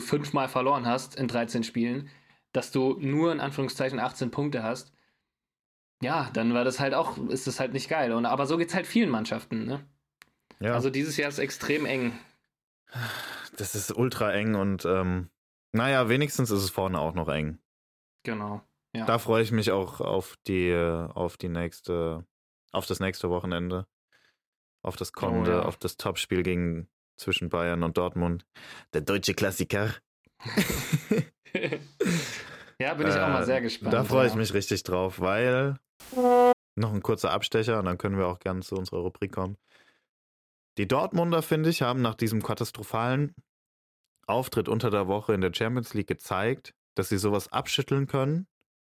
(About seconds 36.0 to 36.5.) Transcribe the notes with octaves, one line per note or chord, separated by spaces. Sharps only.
B3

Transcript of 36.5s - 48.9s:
noch ein kurzer Abstecher und dann können wir auch gerne zu unserer Rubrik kommen. Die Dortmunder, finde ich, haben nach diesem katastrophalen Auftritt unter der Woche in der Champions League gezeigt, dass sie sowas abschütteln können,